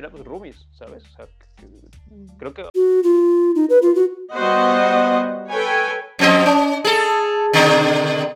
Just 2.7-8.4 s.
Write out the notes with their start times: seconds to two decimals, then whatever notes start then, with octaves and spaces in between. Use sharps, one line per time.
2.75 F#4
3.03 F4
3.55 D#4
3.70 B4
3.82 F4
3.95 F#4
4.33 G3 B3 F#4 C5 D#5 F#5
5.50 A4 B4 C#5 G5 G#5
6.19 F2 C4 D#5
6.46 C#4
6.84 G#4 A4
7.53 B2 D3 D#3